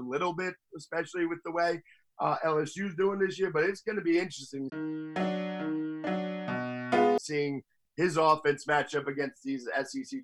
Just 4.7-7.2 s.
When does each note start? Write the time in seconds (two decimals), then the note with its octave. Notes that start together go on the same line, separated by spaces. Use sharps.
4.72 D#3
5.16 F#3 D4
5.60 D#3
6.04 F#3 D4
6.48 B2
6.92 G#3 B3 F4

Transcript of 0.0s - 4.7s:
little bit, especially with the way uh, LSU's doing this year. But it's going to be interesting